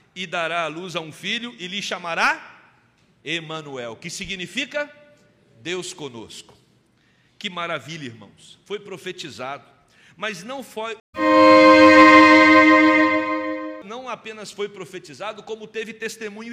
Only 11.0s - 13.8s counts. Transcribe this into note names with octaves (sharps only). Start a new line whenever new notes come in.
D#4 C5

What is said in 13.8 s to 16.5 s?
não apenas foi profetizado, como teve testemunho